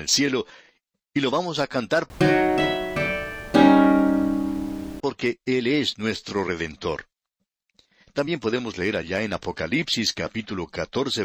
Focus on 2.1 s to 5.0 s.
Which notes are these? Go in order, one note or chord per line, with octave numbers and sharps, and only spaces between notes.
F#3 D#4
E5 B5
A4 D5 G5
G3 C#4 D#4 A#4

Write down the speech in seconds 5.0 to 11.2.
porque Él es nuestro Redentor. También podemos leer allá en Apocalipsis capítulo 14